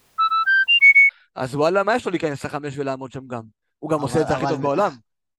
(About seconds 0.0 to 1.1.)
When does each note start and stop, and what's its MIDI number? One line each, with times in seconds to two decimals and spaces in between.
0.19 0.30 88
0.30 0.43 88
0.46 0.63 91
0.68 0.77 101
0.81 0.91 97
0.95 1.07 97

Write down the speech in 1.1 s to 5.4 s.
אז וואלה, מה יש לו להיכנס לחמש ולעמוד שם גם? הוא גם עושה את זה הכי טוב בעולם.